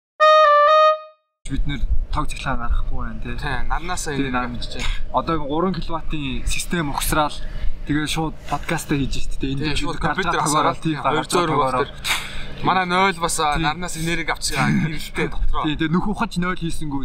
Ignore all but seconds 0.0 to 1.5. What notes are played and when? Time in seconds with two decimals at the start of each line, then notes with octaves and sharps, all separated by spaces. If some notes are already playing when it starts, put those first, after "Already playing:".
0.21 D#5
0.45 D5
0.68 D#5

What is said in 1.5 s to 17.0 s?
бид нэр тог цахилгаан гаргахгүй байна те. Тийм, нарнаасаа мэдчихэж байна. Одоо 3 кВт-ийн систем ухсраал тэгээд шууд подкастаа хийж штэ. Тийм, шууд компьютер тийм 200 төгөөрөө. төгөөр. Манай 0 бас нарнаас энерги авчихгаа гэрэлтэй дотроо. Тийм тэгээд нөх ухаж 0 хийсэнгүү